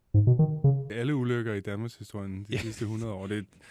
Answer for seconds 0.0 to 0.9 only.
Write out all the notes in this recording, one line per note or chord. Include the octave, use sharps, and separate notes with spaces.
G#2
B2
D#3
C#3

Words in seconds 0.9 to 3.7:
alle ulykker i Danmarks historie de sidste 100 år? Det